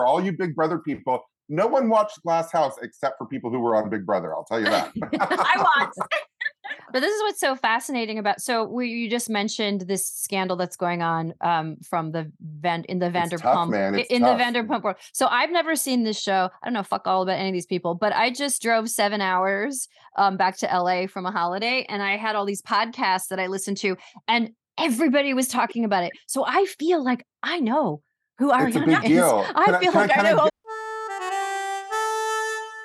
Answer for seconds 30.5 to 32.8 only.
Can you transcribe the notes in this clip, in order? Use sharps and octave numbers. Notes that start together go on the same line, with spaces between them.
A4
G4
F#4
G4
A4